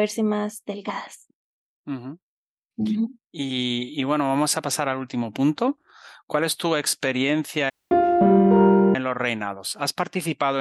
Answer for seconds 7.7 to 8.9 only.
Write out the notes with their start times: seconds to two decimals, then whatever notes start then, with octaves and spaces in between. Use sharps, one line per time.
7.91 F4
8.21 G3
8.51 A#4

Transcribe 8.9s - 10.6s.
en los reinados? ¿Has participado